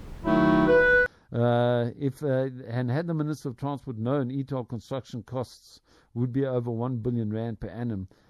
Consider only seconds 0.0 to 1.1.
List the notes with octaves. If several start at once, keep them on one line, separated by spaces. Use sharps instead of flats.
D#3 F#3 A3 D#4 E4 F#4
B4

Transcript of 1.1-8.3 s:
Uh, if uh, and had the Minister of Transport known e-toll construction costs would be over one billion rand per annum,